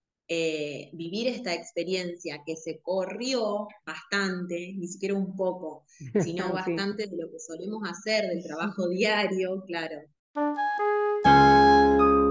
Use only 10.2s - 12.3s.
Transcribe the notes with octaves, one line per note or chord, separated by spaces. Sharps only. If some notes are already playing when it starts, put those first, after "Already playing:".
D4
G#5
G#4
C#2 C#4 C5 G#5
D#6